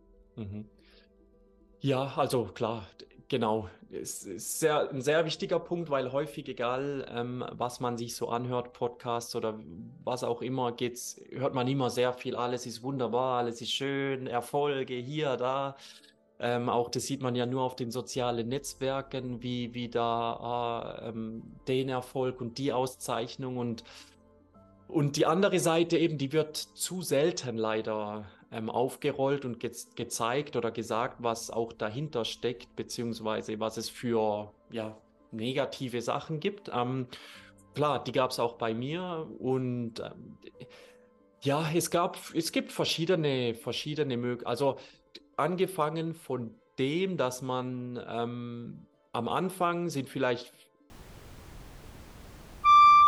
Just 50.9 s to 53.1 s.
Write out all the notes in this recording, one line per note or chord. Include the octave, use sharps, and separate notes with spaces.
D6